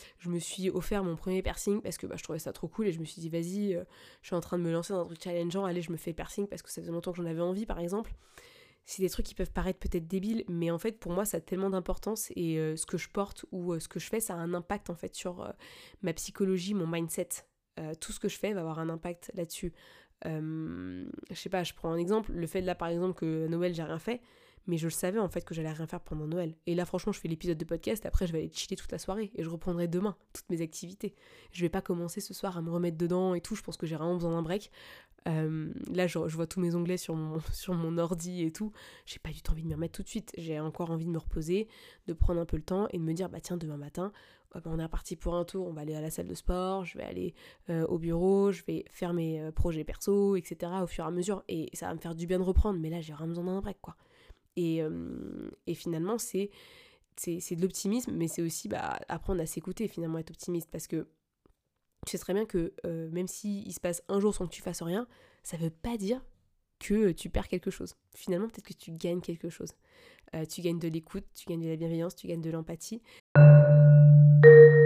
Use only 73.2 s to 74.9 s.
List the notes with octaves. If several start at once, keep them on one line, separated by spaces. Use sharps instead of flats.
D3
A#4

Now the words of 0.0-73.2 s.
je me suis offert mon premier piercing parce que bah, je trouvais ça trop cool et je me suis dit vas-y, euh, je suis en train de me lancer dans un truc challengeant, allez je me fais piercing parce que ça faisait longtemps que j'en avais envie par exemple. C'est des trucs qui peuvent paraître peut-être débiles, mais en fait pour moi ça a tellement d'importance et euh, ce que je porte ou ce que je fais ça a un impact en fait sur ma psychologie, mon mindset. tout ce que je fais va avoir un impact là-dessus. je sais pas, je prends un exemple, le fait là par exemple que Noël j'ai rien fait, mais je le savais en fait que j'allais rien faire pendant Noël. Et là franchement je fais l'épisode de podcast, après je vais aller chiller toute la soirée et je reprendrai demain toutes mes activités. Je vais pas commencer ce soir à me remettre dedans et tout, je pense que j'ai vraiment besoin d'un break. Euh, là je, vois tous mes onglets sur mon, sur mon ordi et tout, j'ai pas du tout envie de me remettre tout de suite, j'ai encore envie de me reposer, de prendre un peu le temps et de me dire bah tiens demain matin on est reparti pour un tour, on va aller à la salle de sport, je vais aller euh, au bureau, je vais faire mes euh, projets perso, etc. au fur et à mesure et ça va me faire du bien de reprendre mais là j'ai vraiment besoin d'un break quoi. Et, euh, et finalement, c'est de l'optimisme, mais c'est aussi bah, apprendre à s'écouter finalement, être optimiste, parce que tu sais très bien que euh, même s'il il se passe un jour sans que tu fasses rien, ça veut pas dire que tu perds quelque chose. Finalement, peut-être que tu gagnes quelque chose. Euh, tu gagnes de l'écoute, tu gagnes de la bienveillance, tu gagnes de l'empathie.